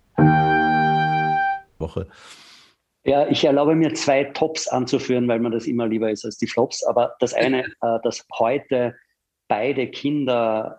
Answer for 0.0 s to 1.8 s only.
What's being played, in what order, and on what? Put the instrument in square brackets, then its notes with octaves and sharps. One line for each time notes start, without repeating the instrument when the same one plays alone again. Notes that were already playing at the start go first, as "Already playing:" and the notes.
[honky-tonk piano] D#2 [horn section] G5